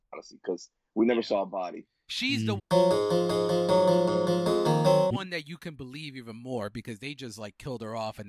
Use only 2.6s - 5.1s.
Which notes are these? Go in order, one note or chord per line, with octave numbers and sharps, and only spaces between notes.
F3 F#3
G#2 G#3
F3
G#2 G#3
F3
G#2 F#3
F3
G#2
F3
F2 G#3
D#3 A#3
F#3 C4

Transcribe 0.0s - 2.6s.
Honestly, because we never saw a body. She's the Mhm.